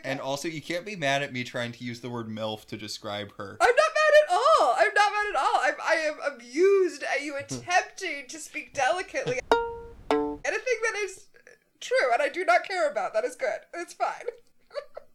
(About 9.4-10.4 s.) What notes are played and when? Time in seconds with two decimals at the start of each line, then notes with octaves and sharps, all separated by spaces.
9.51 A#4
10.11 D3